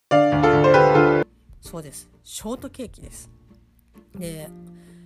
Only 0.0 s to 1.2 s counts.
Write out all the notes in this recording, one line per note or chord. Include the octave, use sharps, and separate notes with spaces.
D3 D5 F5
D2
F4 A4
D2
C5
D3 G4 B4
D3 F4 A4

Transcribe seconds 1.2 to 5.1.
そうです。ショートケーキです。で